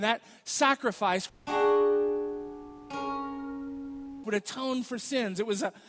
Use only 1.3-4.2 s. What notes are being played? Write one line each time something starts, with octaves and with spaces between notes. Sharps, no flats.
D4 F#4 G#4 F#5 G5 A#5
C#4 A#4